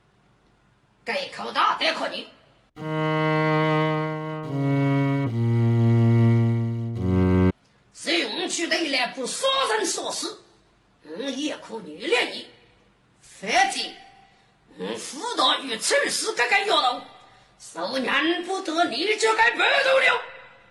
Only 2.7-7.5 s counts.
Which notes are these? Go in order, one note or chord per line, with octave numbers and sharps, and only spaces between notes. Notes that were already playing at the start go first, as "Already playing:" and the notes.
D#3
C#3
A#2
F#2